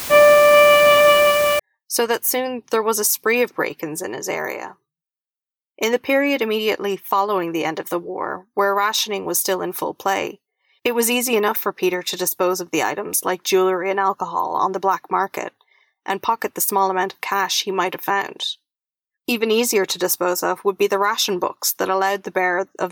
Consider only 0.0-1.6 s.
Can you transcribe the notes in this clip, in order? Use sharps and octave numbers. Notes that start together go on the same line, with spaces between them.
D5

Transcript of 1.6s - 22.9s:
so that soon there was a spree of break ins in his area. In the period immediately following the end of the war, where rationing was still in full play, it was easy enough for Peter to dispose of the items like jewellery and alcohol on the black market and pocket the small amount of cash he might have found. Even easier to dispose of would be the ration books that allowed the bearer of